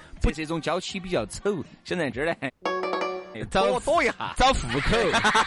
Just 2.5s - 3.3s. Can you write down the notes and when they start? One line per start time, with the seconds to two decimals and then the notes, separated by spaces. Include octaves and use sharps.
2.65 F#3 C#5
2.83 D5
2.93 C#5
3.01 D5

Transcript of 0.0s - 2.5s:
这是一种娇妻比较丑，想在这儿呢